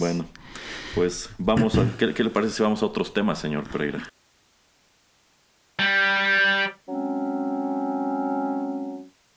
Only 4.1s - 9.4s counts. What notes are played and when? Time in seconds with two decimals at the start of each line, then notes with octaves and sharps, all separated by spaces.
5.79 G3
6.88 F#3 G#3 C4 C#4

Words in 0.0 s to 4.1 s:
Bueno. Pues vamos a. ¿qué, le parece si vamos a otros temas, señor Pereira?